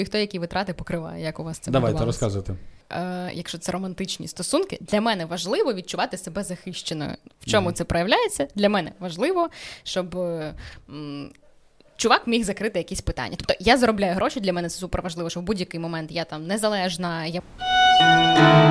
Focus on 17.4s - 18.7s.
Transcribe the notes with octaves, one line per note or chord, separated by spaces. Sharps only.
F#5
E3
D3 D#3 A3 E4